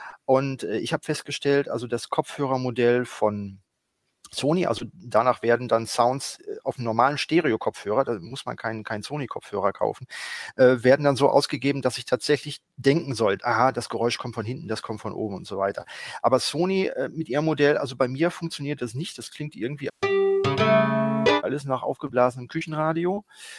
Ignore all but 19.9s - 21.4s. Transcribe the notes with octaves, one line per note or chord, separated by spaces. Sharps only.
G4
C#3
C#3 A3
D4 G#4 B4